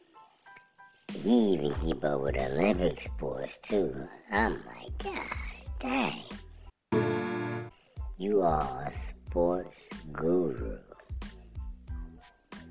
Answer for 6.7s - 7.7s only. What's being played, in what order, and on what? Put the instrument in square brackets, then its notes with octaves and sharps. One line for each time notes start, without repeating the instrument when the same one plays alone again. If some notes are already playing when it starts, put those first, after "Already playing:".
[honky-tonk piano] G2 A#2 D3 A3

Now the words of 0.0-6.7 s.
He even keep up with Olympic sports too. I'm like, gosh, dang.